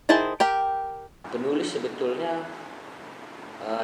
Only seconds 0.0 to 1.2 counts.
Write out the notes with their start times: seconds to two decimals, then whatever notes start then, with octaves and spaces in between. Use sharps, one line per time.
0.09 D#3 E4 G#4 C5 A5
0.40 G4 A#4 G5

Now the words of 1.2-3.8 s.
penulis sebetulnya eh,